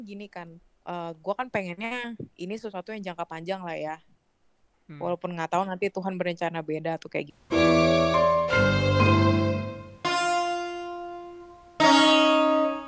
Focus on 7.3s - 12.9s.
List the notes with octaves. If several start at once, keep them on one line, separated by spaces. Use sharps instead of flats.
E2 E4 B4 C#5 D5 D6
D5 C6
G1 C5 F6 C7
A2 C6 D#7
F4
C#4 D#4